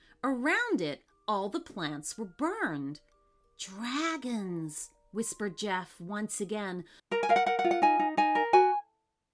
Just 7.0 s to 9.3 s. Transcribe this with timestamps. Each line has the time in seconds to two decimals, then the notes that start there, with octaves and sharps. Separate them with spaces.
7.11 A#4 A#5
7.23 G#5
7.29 A#4 F5
7.36 F#5
7.46 A#4 F#5
7.59 F#5
7.64 F4
7.71 F#5
7.82 D#4 G#5
7.99 D#4
8.17 D#4 G#5
8.35 A#4
8.53 F#4 G#5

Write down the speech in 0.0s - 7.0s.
Around it, all the plants were burned. Dragons, whispered Jeff once again,